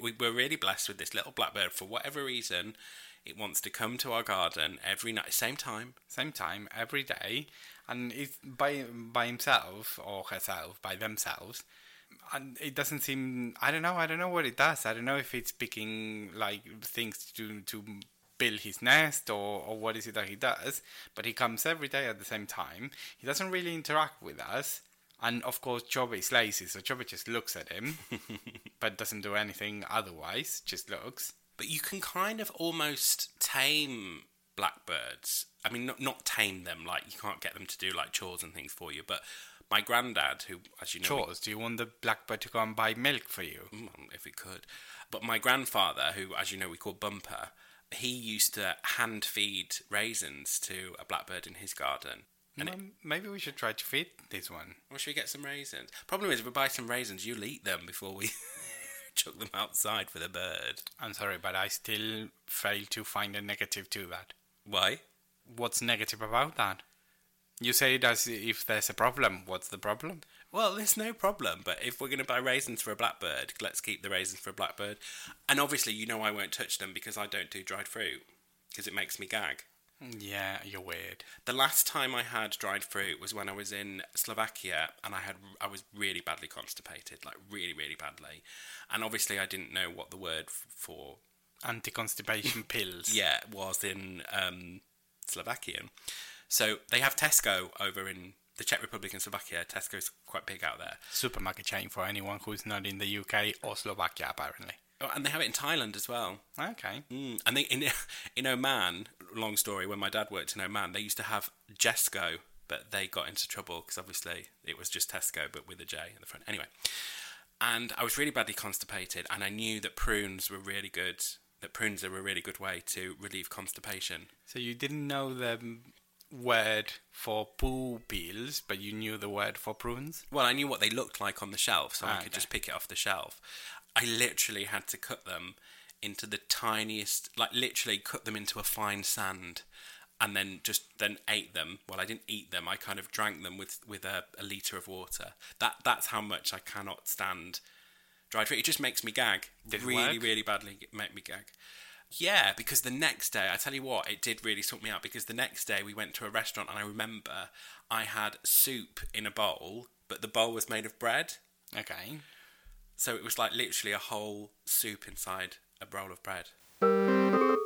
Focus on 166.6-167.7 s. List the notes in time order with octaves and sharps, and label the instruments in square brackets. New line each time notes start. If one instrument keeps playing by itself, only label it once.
[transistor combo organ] G3 [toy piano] A#4
[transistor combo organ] C4
[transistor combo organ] C4 [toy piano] A4
[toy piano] G#4
A4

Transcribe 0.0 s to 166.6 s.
we, we're really blessed with this little blackbird. For whatever reason, it wants to come to our garden every night, same time. Same time, every day, and it's by by himself or herself, by themselves. And it doesn't seem. I don't know. I don't know what it does. I don't know if it's picking like things to to build his nest or, or what is it that he does. But he comes every day at the same time. He doesn't really interact with us. And of course, Chobe is lazy, so Chobe just looks at him, but doesn't do anything otherwise, just looks. But you can kind of almost tame blackbirds. I mean, not not tame them like you can't get them to do like chores and things for you. But my granddad, who, as you know, Chores, do you want the blackbird to go and buy milk for you? Mm, if we could. But my grandfather, who, as you know, we call Bumper, he used to hand feed raisins to a blackbird in his garden. And it, mm, maybe we should try to feed this one. Or should we get some raisins? Problem is, if we buy some raisins, you'll eat them before we chuck them outside for the bird. I'm sorry, but I still fail to find a negative to that. Why? What's negative about that? You say it as if there's a problem. What's the problem? Well, there's no problem, but if we're going to buy raisins for a blackbird, let's keep the raisins for a blackbird. And obviously, you know I won't touch them because I don't do dried fruit, because it makes me gag. Yeah, you're weird. The last time I had dried fruit was when I was in Slovakia, and I had I was really badly constipated, like really, really badly. And obviously, I didn't know what the word for Anti-constipation pills. yeah was in um, Slovakian. So they have Tesco over in the Czech Republic and Slovakia. Tesco's quite big out there. Supermarket chain for anyone who's not in the UK or Slovakia, apparently. Oh, and they have it in Thailand as well. Okay. Mm. And they in in Oman. Long story. When my dad worked in Oman, they used to have Jesco, but they got into trouble because obviously it was just Tesco, but with a J in the front. Anyway, and I was really badly constipated, and I knew that prunes were really good. That prunes are a really good way to relieve constipation. So you didn't know the word for poo peels, but you knew the word for prunes? Well, I knew what they looked like on the shelf, so Ah, I could okay. just pick it off the shelf. I literally had to cut them into the tiniest, like literally cut them into a fine sand, and then just then ate them. Well, I didn't eat them. I kind of drank them with with a, a liter of water. That that's how much I cannot stand dried fruit. It just makes me gag. Did really, really badly make me gag. Yeah, because the next day, I tell you what, it did really sort me out. Because the next day we went to a restaurant, and I remember I had soup in a bowl, but the bowl was made of bread. Okay. So it was like literally a whole soup inside a bowl of bread.